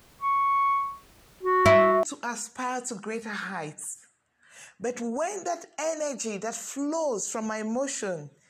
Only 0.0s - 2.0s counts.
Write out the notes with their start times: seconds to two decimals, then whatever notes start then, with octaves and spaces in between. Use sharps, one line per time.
0.21 C#6
1.43 F#4
1.66 E4